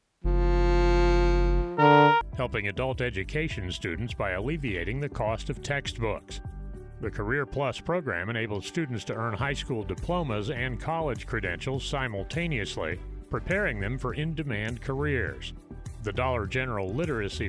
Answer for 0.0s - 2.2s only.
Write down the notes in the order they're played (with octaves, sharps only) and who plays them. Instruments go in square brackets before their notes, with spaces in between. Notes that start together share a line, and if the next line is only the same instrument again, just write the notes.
[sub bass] F#1 [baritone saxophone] F3
[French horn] D3 [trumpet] A#4